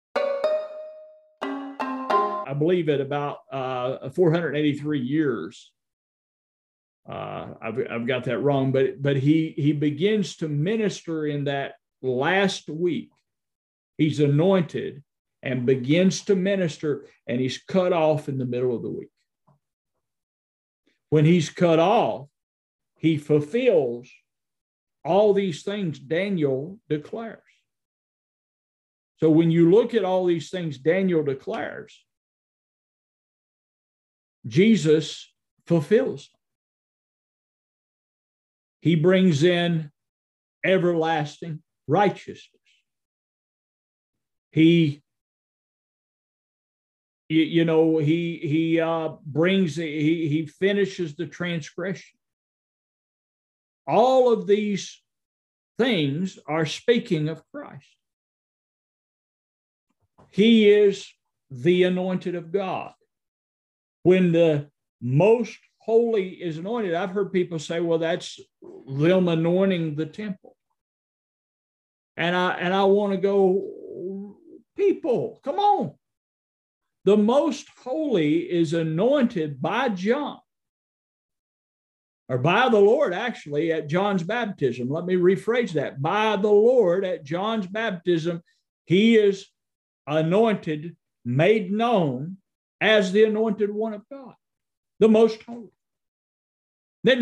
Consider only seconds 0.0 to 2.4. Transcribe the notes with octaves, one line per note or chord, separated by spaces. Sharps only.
B4 C#5 D5
D#5
C#4 G4
C4 A5
G#3 F4 G4